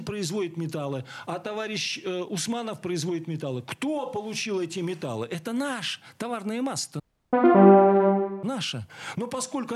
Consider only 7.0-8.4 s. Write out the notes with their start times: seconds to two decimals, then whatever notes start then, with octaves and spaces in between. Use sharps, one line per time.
7.33 B3
7.44 F4
7.55 G3